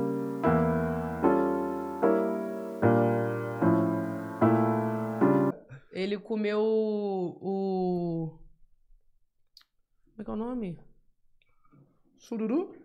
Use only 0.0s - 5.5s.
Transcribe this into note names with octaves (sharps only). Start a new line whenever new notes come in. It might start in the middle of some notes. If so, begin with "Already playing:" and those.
Already playing: C#3 G3 A#3
E2 E3 A#3 E4
G3 C#4 F4 A4
G3 A#3 E4 A#4 C#5
A#2 G3 A#3 D4
A2 F3 C#4 E4
A#2 A3 E4 A4
C#3 G3 D4 F4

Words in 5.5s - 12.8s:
Ele comeu o. Como é que é o nome? sururu?